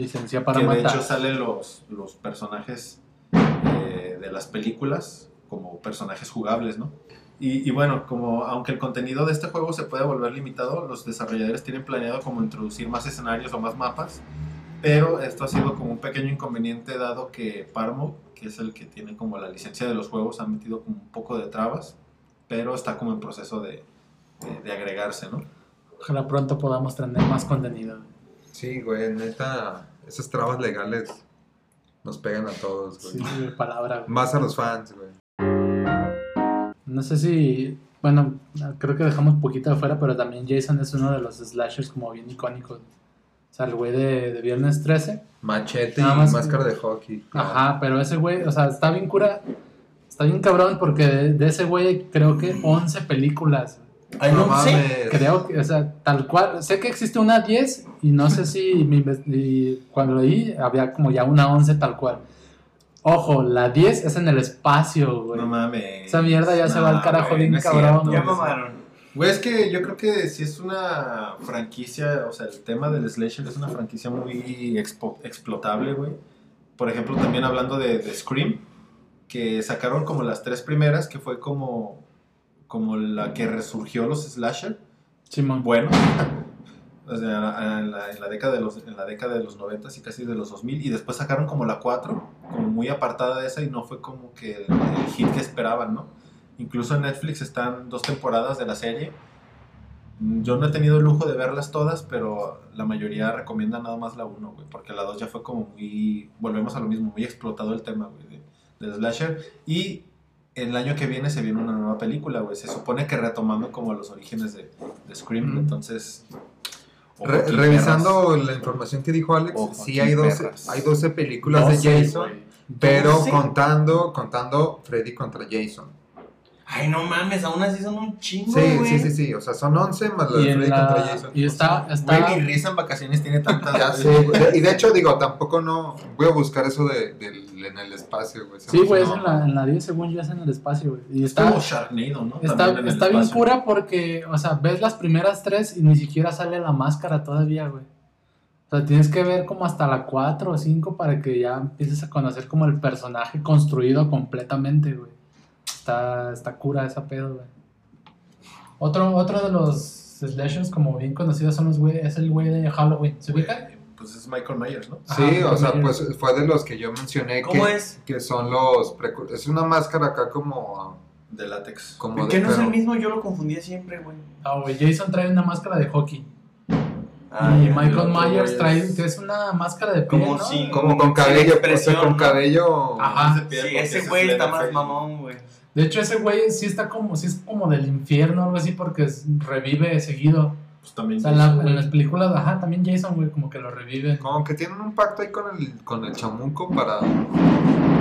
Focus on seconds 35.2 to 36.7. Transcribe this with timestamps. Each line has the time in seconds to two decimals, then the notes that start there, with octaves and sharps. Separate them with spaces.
35.39 G2 F4 G4 G#4 C#5
35.84 F#1 C#2 D#3 F5 F6 A#6
36.02 C5
36.36 G#3 C4 D#4 F#4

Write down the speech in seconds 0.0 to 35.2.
Licencia para que de hecho salen los, los personajes eh, de las películas como personajes jugables, ¿no? Y, y bueno, como aunque el contenido de este juego se puede volver limitado, los desarrolladores tienen planeado como introducir más escenarios o más mapas, pero esto ha sido como un pequeño inconveniente dado que Paramount, que es el que tiene como la licencia de los juegos, ha metido como un poco de trabas, pero está como en proceso de, de- de agregarse, ¿no? Ojalá pronto podamos tener más contenido. Sí, güey, neta, esas trabas legales nos pegan a todos, güey. Sí, palabra. güey. Más a los fans, güey.